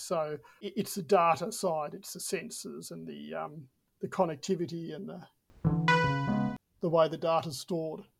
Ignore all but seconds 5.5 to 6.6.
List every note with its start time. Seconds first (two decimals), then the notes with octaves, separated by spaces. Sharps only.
5.65 D3 E3
5.88 B4
6.04 C#3
6.27 C#3 G#3 B3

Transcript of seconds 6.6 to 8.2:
the way the data's stored.